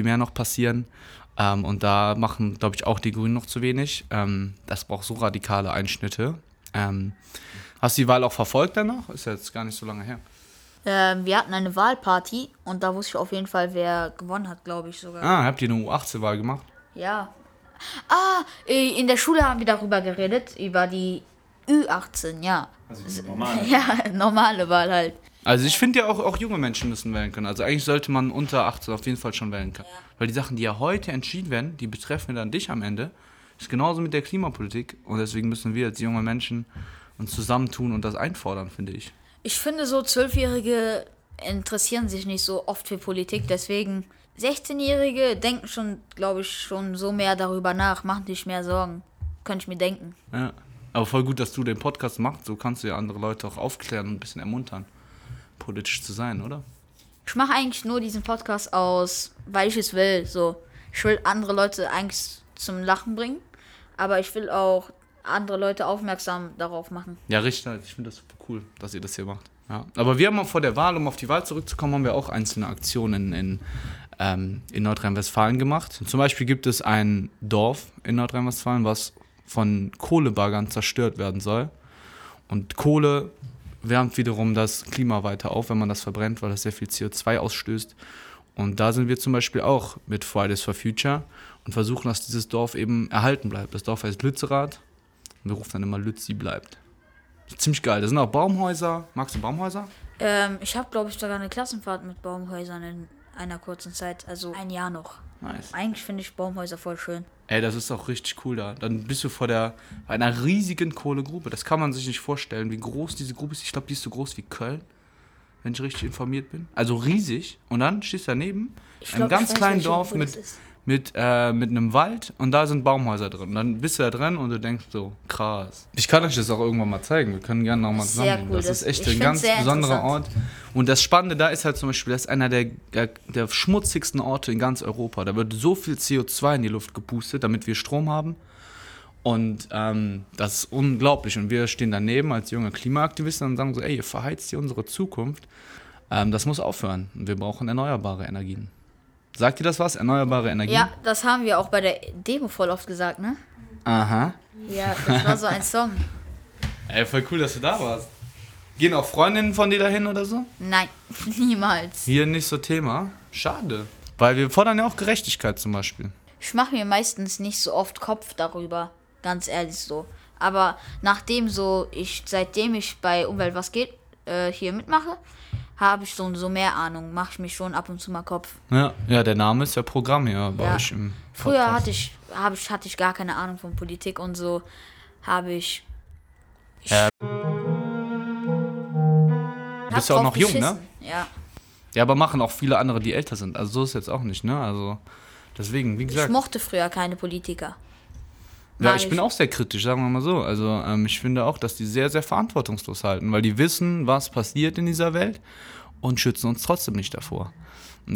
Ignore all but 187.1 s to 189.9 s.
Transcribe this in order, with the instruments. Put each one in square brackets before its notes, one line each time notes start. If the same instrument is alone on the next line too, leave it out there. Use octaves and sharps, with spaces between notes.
[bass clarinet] B2 [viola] G#3
[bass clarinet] D#3
[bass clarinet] E3 [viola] A#3
[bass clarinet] E3
D#3
[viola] B3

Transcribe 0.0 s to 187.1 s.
mehr noch passieren. Ähm, und da machen, glaube ich, auch die Grünen noch zu wenig. Ähm, das braucht so radikale Einschnitte. Ähm, hast du die Wahl auch verfolgt danach? Ist ja jetzt gar nicht so lange her. Ähm, wir hatten eine Wahlparty und da wusste ich auf jeden Fall, wer gewonnen hat, glaube ich sogar. Ah, habt ihr eine U18-Wahl gemacht? Ja. Ah, äh, in der Schule haben wir darüber geredet, über die Ü18, ja. Also normal. Ja, normale Wahl halt. Also ich finde ja auch, auch junge Menschen müssen wählen können. Also eigentlich sollte man unter 18 auf jeden Fall schon wählen können. Weil die Sachen, die ja heute entschieden werden, die betreffen ja dann dich am Ende. Ist genauso mit der Klimapolitik. Und deswegen müssen wir als junge Menschen uns zusammentun und das einfordern, finde ich. Ich finde, so Zwölfjährige interessieren sich nicht so oft für Politik, deswegen 16-Jährige denken schon, glaube ich, schon so mehr darüber nach, machen sich mehr Sorgen. Könnte ich mir denken. Ja. Aber voll gut, dass du den Podcast machst. So kannst du ja andere Leute auch aufklären und ein bisschen ermuntern, politisch zu sein, oder? Ich mache eigentlich nur diesen Podcast aus, weil ich es will. So, ich will andere Leute eigentlich zum Lachen bringen, aber ich will auch andere Leute aufmerksam darauf machen. Ja, richtig. Ich finde das super cool, dass ihr das hier macht. Ja. Aber wir haben auch vor der Wahl, um auf die Wahl zurückzukommen, haben wir auch einzelne Aktionen in, ähm, in Nordrhein-Westfalen gemacht. Zum Beispiel gibt es ein Dorf in Nordrhein-Westfalen, was von Kohlebaggern zerstört werden soll. Und Kohle wärmt wiederum das Klima weiter auf, wenn man das verbrennt, weil das sehr viel CO2 ausstößt. Und da sind wir zum Beispiel auch mit Fridays for Future und versuchen, dass dieses Dorf eben erhalten bleibt. Das Dorf heißt Lützerath und wir rufen dann immer Lützi bleibt. Ziemlich geil. Da sind auch Baumhäuser. Magst du Baumhäuser? Ähm, ich habe, glaube ich, sogar eine Klassenfahrt mit Baumhäusern in einer kurzen Zeit, also ein Jahr noch. Nice. Eigentlich finde ich Baumhäuser voll schön. Ey, das ist auch richtig cool da. Dann bist du vor der einer riesigen Kohlegrube. Das kann man sich nicht vorstellen, wie groß diese Grube ist. Ich glaube, die ist so groß wie Köln, wenn ich richtig informiert bin. Also riesig. Und dann stehst du daneben, Ich in einem glaub, ganz kleinen Dorf mit. Mit, äh, mit einem Wald und da sind Baumhäuser drin. Und dann bist du da drin und du denkst so, krass. Ich kann euch das auch irgendwann mal zeigen. Wir können gerne nochmal Sehr zusammen. cool, Das, das- ist echt ein ganz besonderer. Ort. Und das Spannende da ist halt zum Beispiel, das ist einer der, der, der schmutzigsten Orte in ganz Europa. Da wird so viel CO2 in die Luft gepustet, damit wir Strom haben. Und ähm, das ist unglaublich. Und wir stehen daneben als junge Klimaaktivisten und sagen so, ey, ihr verheizt hier unsere Zukunft. Ähm, das muss aufhören. Und wir brauchen erneuerbare Energien. Sagt ihr das was? Erneuerbare Energien? Ja, das haben wir auch bei der Demo voll oft gesagt, ne? Aha. Ja, das war so ein Song. Ey, voll cool, dass du da warst. Gehen auch Freundinnen von dir dahin oder so? Nein, niemals. Hier nicht so Thema. Schade. Weil wir fordern ja auch Gerechtigkeit zum Beispiel. Ich mache mir meistens nicht so oft Kopf darüber, ganz ehrlich so. Aber nachdem so ich, seitdem ich bei Umwelt was geht, äh, hier mitmache, habe ich so, so mehr Ahnung, mache ich mich schon ab und zu mal Kopf. Ja, ja der Name ist ja Programm hier bei Ja. euch im Früher hatte ich, hab ich, hatte ich gar keine Ahnung von Politik und so habe ich. ich Ja,